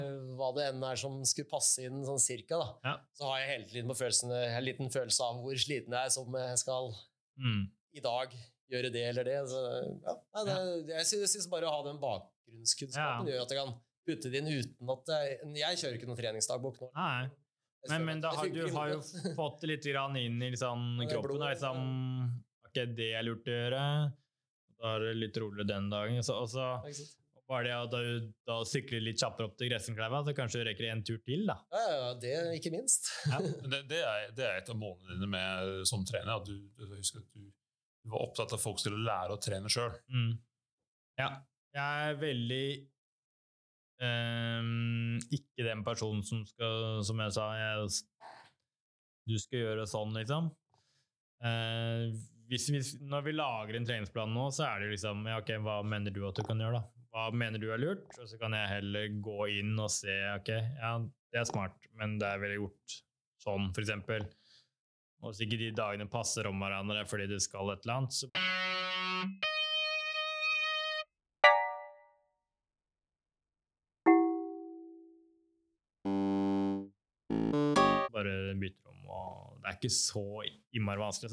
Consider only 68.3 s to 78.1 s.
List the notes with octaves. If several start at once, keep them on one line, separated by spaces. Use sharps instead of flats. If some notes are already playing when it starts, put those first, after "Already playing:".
F#3
D#5
D5 F#5 G#5 A#5 D6 B6
E4 G4 F#5
G2
A1
D3
G1 G4 C#5 D#5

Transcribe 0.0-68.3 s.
eh, hva det enn er som skulle passe inn sånn cirka. da. Ja. Så har jeg hele tiden på følelsen, en liten følelse av hvor sliten jeg er som jeg skal Mm. i dag gjøre det eller det. Så, ja, nei, det jeg synes, bare å ha den bakgrunnskunnskapen gjør at jeg kan putte det inn uten at jeg, jeg kjører ikke noen treningsdagbok nå. Nei. Men, men da har, du har jo fått litt inn i liksom, det er kroppen. Blod, liksom, ok, det er lurt å gjøre. Da er det litt roligere den dagen. Så, og så Ja, ikke sant? bare det at du da sykler litt kjappere opp til Gressenkleiva, så kanskje du rekker en tur til. da. Ja, ja, det ikke minst. ja. Det, det, er, det er et av målene dine med, som trener. At du, du husker at du, du var opptatt av at folk skulle lære å trene sjøl. Mm. Ja. Jeg er veldig um, ikke den personen som skal, som jeg sa, jeg, du skal gjøre sånn, liksom. Eh, hvis vi, når vi lager en treningsplan nå, så er det liksom ja, ok, Hva mener du at du kan gjøre, da? Hva mener du er lurt? Og så kan jeg heller gå inn og se ok, ja, det er smart, men det er vel gjort sånn, eksempel. Og hvis ikke de dagene passer om hverandre fordi du skal et eller annet, så